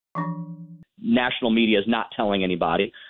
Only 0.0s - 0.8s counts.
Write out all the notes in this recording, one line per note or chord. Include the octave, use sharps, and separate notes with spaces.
E3 F3 D4